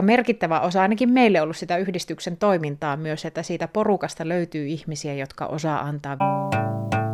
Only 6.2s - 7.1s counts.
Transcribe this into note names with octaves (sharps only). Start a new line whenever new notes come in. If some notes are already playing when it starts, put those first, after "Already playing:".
Already playing: C#3 G3
A2
A2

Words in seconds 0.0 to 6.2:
merkittävä osa ainakin meille ollut sitä yhdistyksen toimintaa myös, että siitä porukasta löytyy ihmisiä, jotka osaa antaa